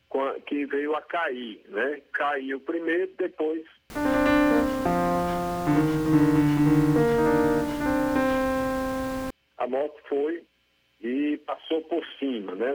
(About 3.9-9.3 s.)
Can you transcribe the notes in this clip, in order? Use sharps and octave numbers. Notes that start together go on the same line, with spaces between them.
D4
C4
D4
D4
A#3
C4
F3
D3
D#3
D#3
D3
D#3
D3
D3
D#3
A#3
D#4
D4
D4
C4
C4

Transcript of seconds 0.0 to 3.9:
que veio a cair, né? Caiu primeiro, depois